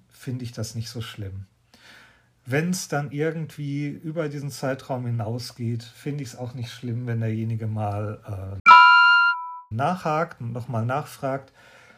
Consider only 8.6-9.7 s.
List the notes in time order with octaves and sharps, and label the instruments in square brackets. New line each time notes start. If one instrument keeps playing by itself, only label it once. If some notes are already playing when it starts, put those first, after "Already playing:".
[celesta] B5 E6 D7 [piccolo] F6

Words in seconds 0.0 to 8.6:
finde ich das nicht so schlimm. Wenn es dann irgendwie über diesen Zeitraum hinausgeht, finde ich es auch nicht schlimm, wenn derjenige mal äh,